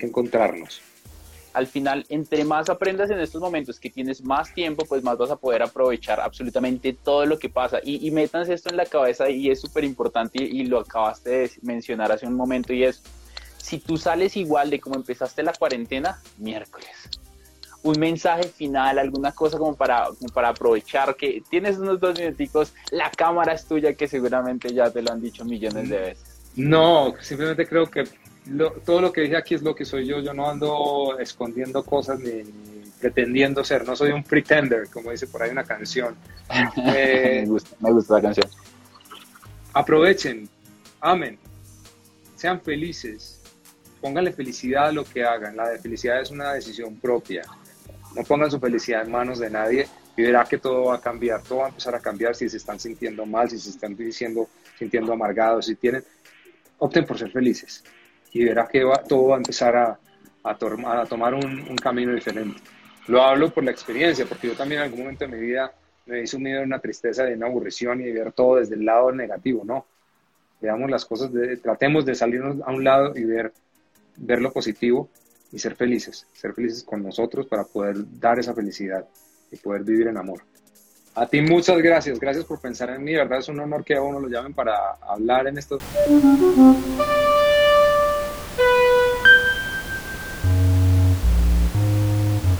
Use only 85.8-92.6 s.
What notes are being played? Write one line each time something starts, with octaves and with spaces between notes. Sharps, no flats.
D5
D4
C#4
F#4
C4
D5
B4
G6
F#2
A#1
G#2
F#2